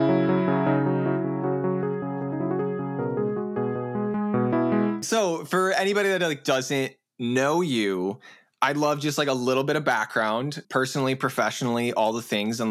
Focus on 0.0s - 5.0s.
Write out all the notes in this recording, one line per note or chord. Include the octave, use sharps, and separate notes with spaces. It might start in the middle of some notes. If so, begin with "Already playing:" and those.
Already playing: C#3 E4
F#3
F#3
C#3
C#3 D#4
F#3
F#3 E4
C#3
C#3 F#4
F#3
F#3 G#4
C#3
C#3 G#4
D#4
F#3 E4
F#4
F#3 G#4
C#3
B2 A#4
G#3 G#4
G#3 F#4
B2 G#4
B2
G#3
G#3
B2
B2 E4
G#3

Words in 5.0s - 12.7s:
So for anybody that like doesn't know you I'd love just like a little bit of background, personally, professionally, all the things, and